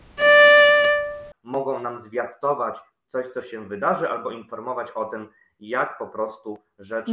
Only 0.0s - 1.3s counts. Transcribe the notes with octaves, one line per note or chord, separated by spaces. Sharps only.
D5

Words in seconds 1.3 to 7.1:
mogą nam zwiastować coś, co się wydarzy, albo informować o tym, jak po prostu rzeczy